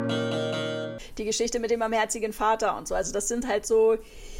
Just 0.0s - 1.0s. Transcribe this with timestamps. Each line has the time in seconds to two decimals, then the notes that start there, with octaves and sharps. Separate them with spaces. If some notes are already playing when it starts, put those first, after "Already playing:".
Already playing: A#2 A#3 C#4
0.10 D#3
0.32 D#3
0.53 D#3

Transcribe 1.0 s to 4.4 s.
die Geschichte mit dem barmherzigen Vater und so. Also das sind halt so